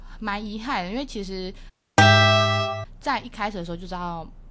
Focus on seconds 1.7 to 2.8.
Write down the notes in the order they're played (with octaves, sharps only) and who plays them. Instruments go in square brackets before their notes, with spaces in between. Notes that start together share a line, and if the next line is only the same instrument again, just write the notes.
[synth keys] G#2 [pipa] G4 [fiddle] E5